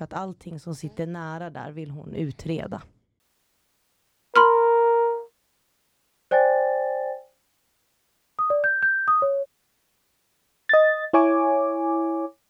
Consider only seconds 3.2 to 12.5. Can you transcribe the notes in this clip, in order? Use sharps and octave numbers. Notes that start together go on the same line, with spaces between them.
A#4 B5 C6 F6
C5 D5 G5 G#5 A6
D#6
D5
G6
G6
D#6
C#5
D#5 A6
E4 C#5 G#5 D6